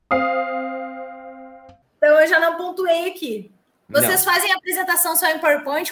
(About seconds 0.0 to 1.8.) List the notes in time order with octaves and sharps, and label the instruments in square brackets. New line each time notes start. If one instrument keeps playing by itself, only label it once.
[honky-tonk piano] C4 F5 D#6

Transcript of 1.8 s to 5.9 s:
Então eu já não pontuei aqui. Vocês não. fazem a apresentação só em PowerPoint?